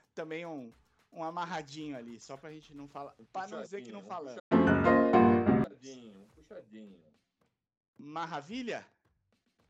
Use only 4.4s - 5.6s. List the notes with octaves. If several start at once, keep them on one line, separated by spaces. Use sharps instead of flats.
F#2 F3 A3 C4
F#1 C#2 F#6
A#3 C#4 F4 C5 D#5
A#1 G2 A#3 F4 F#5
A1 D2 C3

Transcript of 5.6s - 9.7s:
Um puxadinho, um puxadinho. Maravilha?